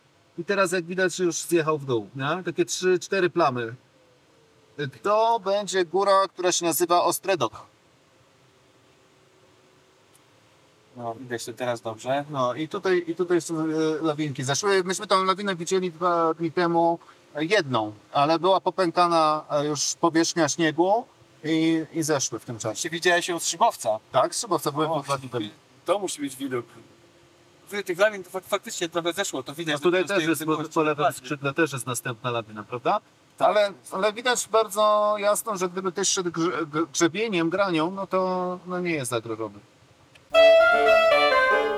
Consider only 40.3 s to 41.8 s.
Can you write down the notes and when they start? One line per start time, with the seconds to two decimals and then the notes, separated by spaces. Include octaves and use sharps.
40.33 D3 E5
40.59 F5
40.73 A3 D4
40.86 E5
41.11 D3 D5
41.31 C5
41.50 A3 D4 G#4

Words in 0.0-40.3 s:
I teraz, jak widać, już zjechał w dół. Nie? Takie trzy, cztery plamy. To będzie góra, która się nazywa Ostredok. No, widać to teraz dobrze. No i tutaj, i tutaj są e, lawinki zeszły. Myśmy tą lawinę widzieli dwa dni temu e, jedną, ale była popękana już powierzchnia śniegu i, i zeszły w tym czasie. Się widziałeś ją z szybowca. Tak, szybowce były O, dwa dni temu. To musi być widok. Wy- Tych lawin to fak- faktycznie trochę zeszło, to widać. No tutaj też z jest, tej po, lewym skrzydle też jest następna lawina, prawda? Ale, ale widać bardzo jasno, że gdyby też szedł grze, grzebieniem, granią, no to no nie jest zagrożony.